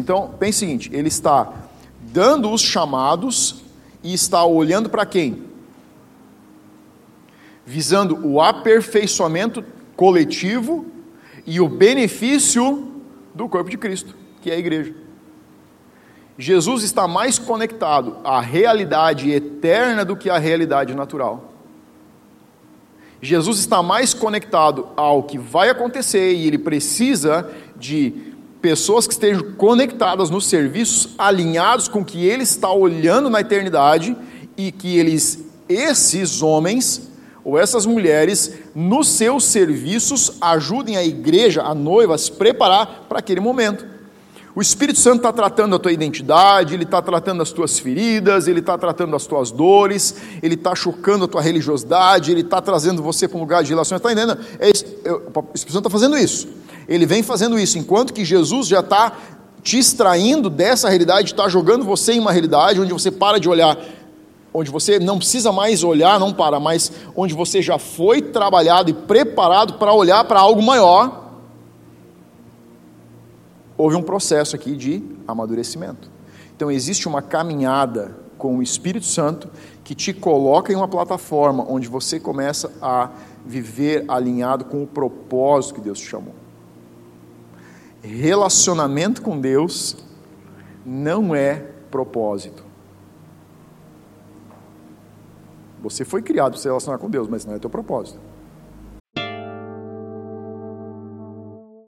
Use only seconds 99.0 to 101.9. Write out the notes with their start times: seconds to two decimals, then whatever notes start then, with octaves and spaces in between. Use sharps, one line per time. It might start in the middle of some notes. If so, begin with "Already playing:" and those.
99.16 G#2 A3 G4 D5 E5 F5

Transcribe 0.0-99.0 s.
Então, pense o seguinte: ele está dando os chamados e está olhando para quem? Visando o aperfeiçoamento coletivo e o benefício do corpo de Cristo, que é a igreja. Jesus está mais conectado à realidade eterna do que à realidade natural. Jesus está mais conectado ao que vai acontecer e ele precisa de pessoas que estejam conectadas nos serviços, alinhados com o que ele está olhando na eternidade e que eles, esses homens ou essas mulheres, nos seus serviços, ajudem a igreja, a noiva, a se preparar para aquele momento. O Espírito Santo está tratando a tua identidade, ele está tratando as tuas feridas, ele está tratando as tuas dores, ele está chocando a tua religiosidade, ele está trazendo você para um lugar de relacionamento. Está entendendo? É isso, o Espírito Santo está fazendo isso. Ele vem fazendo isso, enquanto que Jesus já está te extraindo dessa realidade, está jogando você em uma realidade onde você para de olhar, onde você não precisa mais olhar, não para, mas onde você já foi trabalhado e preparado para olhar para algo maior houve um processo aqui de amadurecimento. Então existe uma caminhada com o Espírito Santo que te coloca em uma plataforma onde você começa a viver alinhado com o propósito que Deus te chamou. Relacionamento com Deus não é propósito. Você foi criado para se relacionar com Deus, mas não é teu propósito.